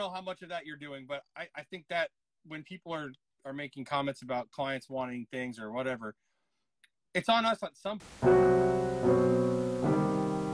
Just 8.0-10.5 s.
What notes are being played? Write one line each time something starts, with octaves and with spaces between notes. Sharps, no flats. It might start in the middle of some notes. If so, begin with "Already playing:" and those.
C2 C3 F#3 C4 F#4
B2 F#3 C4
C3 D#3 G3